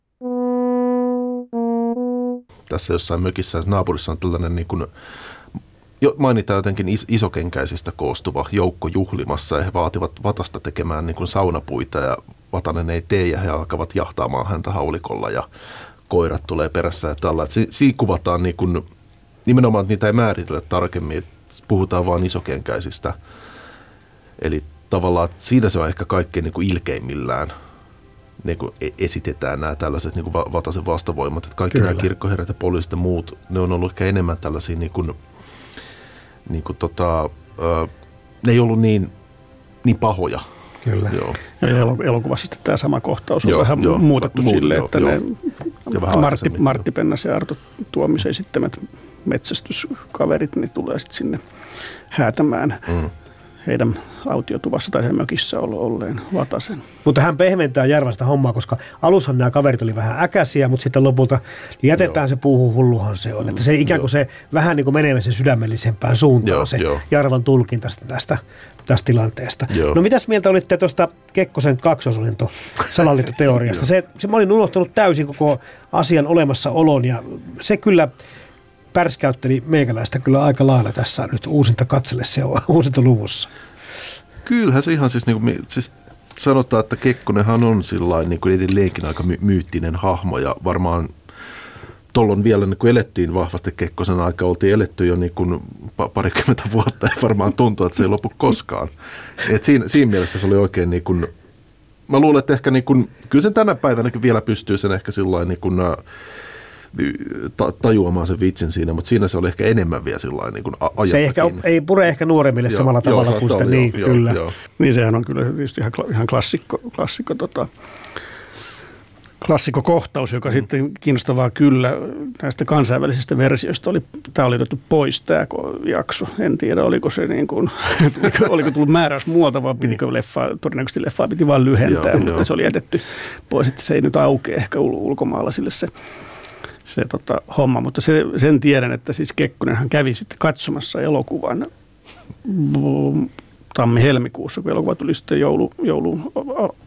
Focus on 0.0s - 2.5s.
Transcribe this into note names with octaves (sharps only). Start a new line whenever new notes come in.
B3
A#3
B3